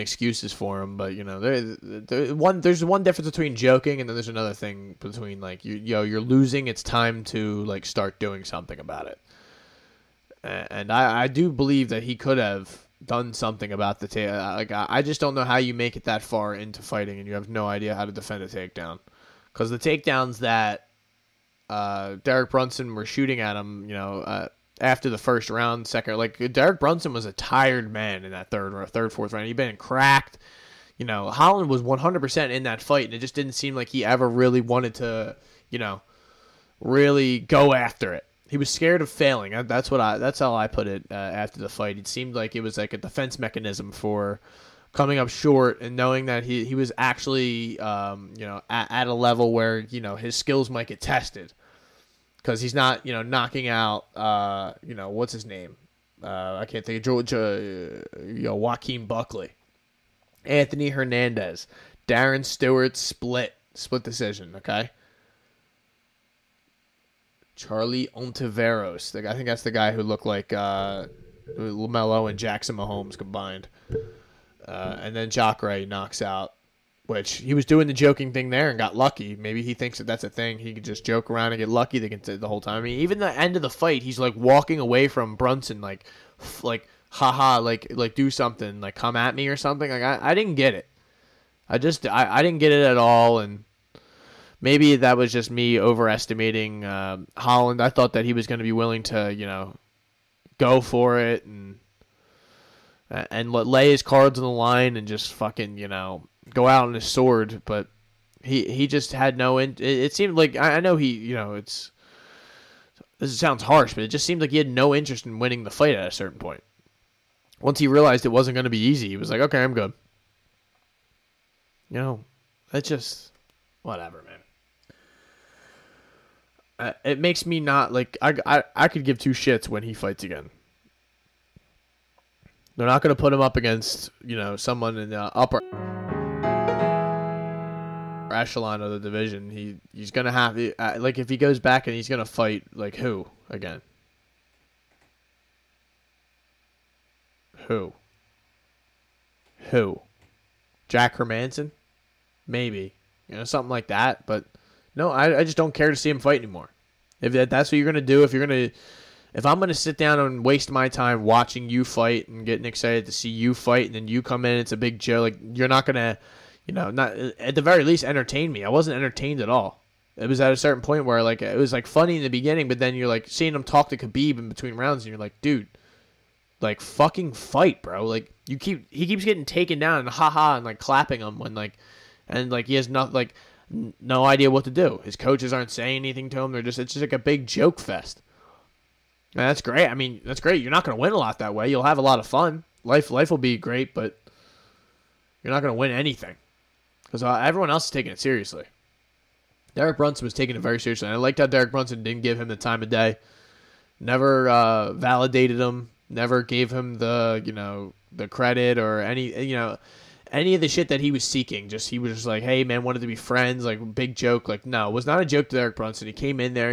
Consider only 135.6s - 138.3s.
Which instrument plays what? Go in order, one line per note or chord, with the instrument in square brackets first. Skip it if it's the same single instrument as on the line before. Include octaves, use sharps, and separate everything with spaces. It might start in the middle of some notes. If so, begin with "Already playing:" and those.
Already playing: [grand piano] F#4
G#2 F#3
D#2 C#3 G#3
A#2 F#3 E4 G#4
A#4
E3 G#3 E4 G#4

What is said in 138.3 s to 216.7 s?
echelon of the division. He he's going to have uh, like if he goes back and he's going to fight like who again? Who? Who? Jack Hermansson? Maybe you know something like that. But no, I I just don't care to see him fight anymore. If that, that's what you're going to do, if you're going to if I'm going to sit down and waste my time watching you fight and getting excited to see you fight, and then you come in, it's a big joke. Like you're not going to, you know, not at the very least entertain me. I wasn't entertained at all. It was at a certain point where like it was like funny in the beginning, but then you're like seeing him talk to Khabib in between rounds, and you're like, dude, like fucking fight, bro. Like you keep he keeps getting taken down and haha and like clapping him when like and like he has not like no idea what to do. His coaches aren't saying anything to him. They're just it's just like a big joke fest. That's great. I mean, that's great. You're not going to win a lot that way. You'll have a lot of fun. life life will be great, but you're not going to win anything because uh, everyone else is taking it seriously. Derek Brunson was taking it very seriously. And I liked how Derek Brunson didn't give him the time of day, never uh, validated him, never gave him the you know the credit or any you know any of the shit that he was seeking. Just he was just like, hey man, wanted to be friends, like big joke. Like no, it was not a joke to Derek Brunson. He came in there,